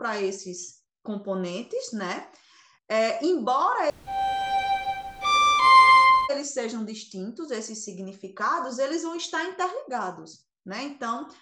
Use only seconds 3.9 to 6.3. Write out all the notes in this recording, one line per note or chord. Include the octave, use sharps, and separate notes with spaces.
G5
D6
C6